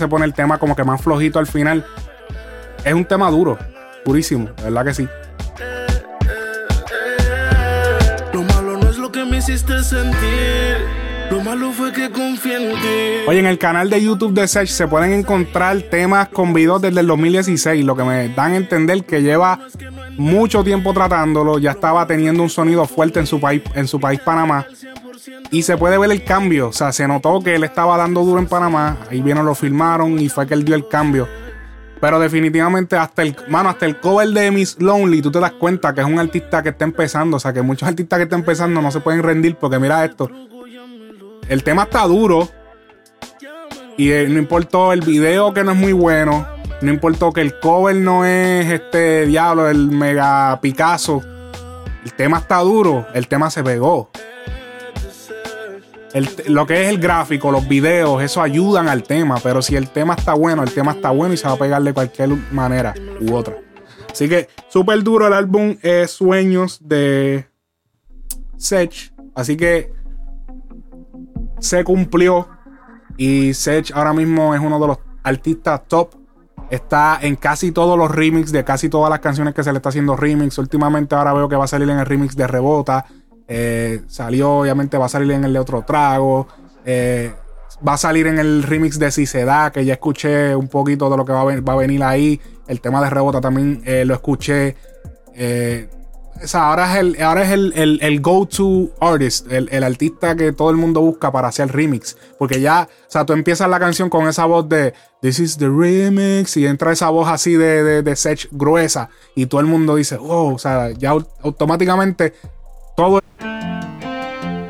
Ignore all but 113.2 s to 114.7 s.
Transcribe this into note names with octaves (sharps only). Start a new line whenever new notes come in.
A3 D4
F2
D#3
A#3 C4
D4
F2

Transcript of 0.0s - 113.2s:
se pone el tema como que más flojito al final, es un tema duro, durísimo, ¿verdad que sí? hiciste sentir. Lo malo fue que confié en ti. Oye, en el canal de YouTube de Sech se pueden encontrar temas con videos desde el 2016, lo que me dan a entender que lleva mucho tiempo tratándolo, ya estaba teniendo un sonido fuerte en su país, en su país Panamá. Y se puede ver el cambio, o sea, se notó que él estaba dando duro en Panamá, ahí vieron, lo filmaron y fue que él dio el cambio. Pero definitivamente hasta el, mano, hasta el cover de Miss Lonely, tú te das cuenta que es un artista que está empezando. O sea, que muchos artistas que están empezando no se pueden rendir porque mira esto. El tema está duro. Y eh, no importó el video que no es muy bueno. No importó que el cover no es este diablo, el mega Picasso. El tema está duro. El tema se pegó lo que es el gráfico, los videos, eso ayudan al tema. Pero si el tema está bueno, el tema está bueno y se va a pegar de cualquier manera u otra. Así que súper duro el álbum es Sueños de Sech. Así que se cumplió. Y Sech ahora mismo es uno de los artistas top. Está en casi todos los remix de casi todas las canciones que se le está haciendo remix. Últimamente ahora veo que va a salir en el remix de Rebota. Eh, salió, obviamente, va a salir en el de otro trago. Eh, va a salir en el remix de Si se da, que ya escuché un poquito de lo que va a, venir ahí. El tema de rebota también eh, lo escuché. Ahora es el, ahora es el, go-to artist, el, artista que todo el mundo busca para hacer remix. Porque ya, o sea, tú empiezas la canción con esa voz de This is the remix y entra esa voz así de, de, de Sech gruesa y todo el mundo dice, wow, o sea, ya automáticamente todo